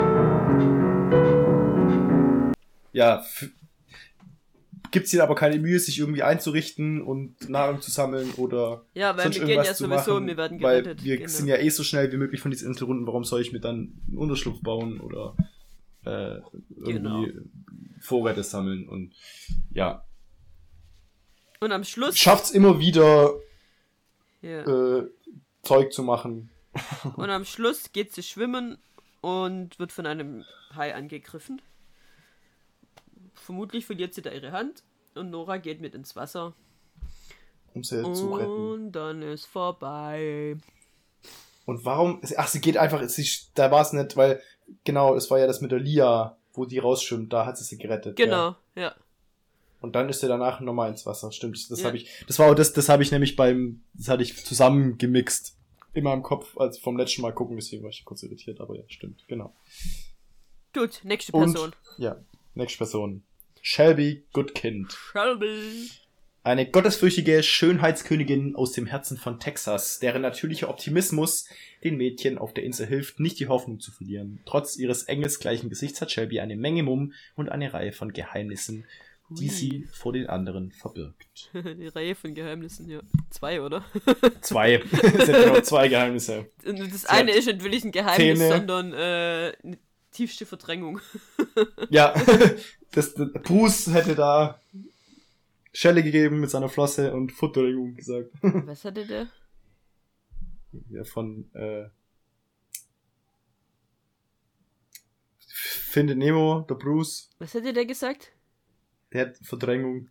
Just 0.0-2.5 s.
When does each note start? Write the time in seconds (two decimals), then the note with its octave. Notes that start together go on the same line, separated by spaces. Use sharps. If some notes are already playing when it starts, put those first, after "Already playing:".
Already playing: E1 D#2 D#3 F#3 A4
0.15 E1 D#2 D#3 F#3
0.47 C#2 C#3 F#3
0.80 C#2 C#3 F#3
1.11 E1 D2 D3 F#3 B4
1.44 E1 D2 D3 F#3
1.76 E2 C#3 F#3
2.09 E2 C#3 F#3